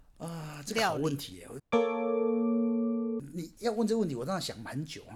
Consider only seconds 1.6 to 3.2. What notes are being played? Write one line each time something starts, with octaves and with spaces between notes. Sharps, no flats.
A#3 A4 C#5 D6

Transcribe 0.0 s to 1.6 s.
啊，这个好问题耶！